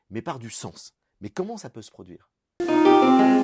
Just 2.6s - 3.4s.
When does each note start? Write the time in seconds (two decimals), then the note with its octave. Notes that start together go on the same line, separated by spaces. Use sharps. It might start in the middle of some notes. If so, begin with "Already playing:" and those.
Already playing: F4
2.68 D#4
2.85 G4
3.02 C4
3.19 G#3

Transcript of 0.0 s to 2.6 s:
mais par du sens. Mais comment ça peut se produire?